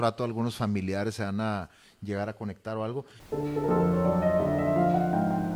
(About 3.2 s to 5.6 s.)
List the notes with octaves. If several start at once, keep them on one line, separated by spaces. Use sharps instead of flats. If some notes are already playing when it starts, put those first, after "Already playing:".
D3 A4
A4
A#4
F2 A4
A#4
C#5
F#3 D5
D#5
D3 E5
E5
F3 F5
F#5
G#2 G5
G5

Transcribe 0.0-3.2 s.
rato algunos familiares se van a llegar a conectar o algo.